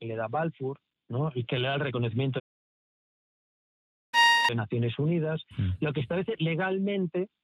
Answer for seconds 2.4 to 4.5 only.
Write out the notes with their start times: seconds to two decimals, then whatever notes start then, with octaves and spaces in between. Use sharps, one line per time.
4.15 A#5